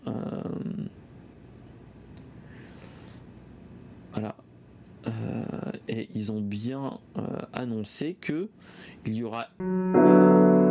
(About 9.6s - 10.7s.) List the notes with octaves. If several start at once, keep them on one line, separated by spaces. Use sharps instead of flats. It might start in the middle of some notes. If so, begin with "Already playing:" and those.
Already playing: F#3
D3 F#3 B3 E4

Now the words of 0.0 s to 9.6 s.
euh, voilà. Euh, et ils ont bien euh, annoncé que il y aura